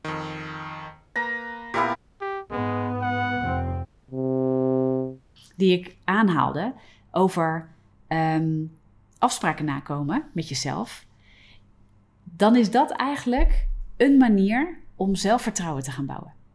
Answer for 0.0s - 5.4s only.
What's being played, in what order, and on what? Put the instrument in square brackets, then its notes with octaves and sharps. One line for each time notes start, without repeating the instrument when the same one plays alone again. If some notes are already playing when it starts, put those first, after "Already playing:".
[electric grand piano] F2 D#3
[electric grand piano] A#3 B4 [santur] A#5
[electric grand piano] A#2 A#4 F5 [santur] B3 E4 G4
[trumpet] G4
[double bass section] G#2 B3 [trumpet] G#3
[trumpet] F#5
[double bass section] F1 C4
[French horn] C3